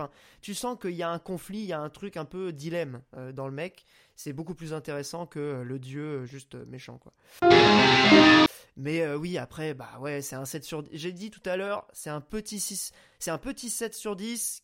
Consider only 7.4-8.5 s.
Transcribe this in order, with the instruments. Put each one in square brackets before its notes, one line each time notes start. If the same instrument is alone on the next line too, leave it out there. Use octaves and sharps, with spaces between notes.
[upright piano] F4
[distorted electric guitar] F2 [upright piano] G#4
[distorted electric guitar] A#2
G#2
C3
C3
G#2
[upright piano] D#4
[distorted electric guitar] F2